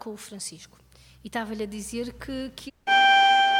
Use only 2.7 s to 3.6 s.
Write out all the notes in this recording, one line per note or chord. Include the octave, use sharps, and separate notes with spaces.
G5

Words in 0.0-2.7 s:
com o Francisco e estava-lhe a dizer que, que,